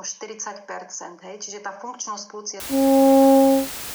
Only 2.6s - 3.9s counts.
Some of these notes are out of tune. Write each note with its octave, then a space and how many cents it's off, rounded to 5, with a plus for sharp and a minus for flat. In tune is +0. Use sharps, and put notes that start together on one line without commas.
C#4 -40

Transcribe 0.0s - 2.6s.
40%. Hej? Čiže tá funkčnosť plúc je